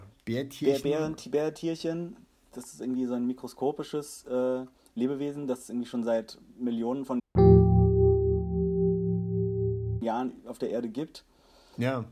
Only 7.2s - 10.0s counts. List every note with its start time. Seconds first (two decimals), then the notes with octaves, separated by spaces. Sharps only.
7.35 D#2 A2 F3 G4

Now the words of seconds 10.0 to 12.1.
Jahren auf der Erde gibt. Ja.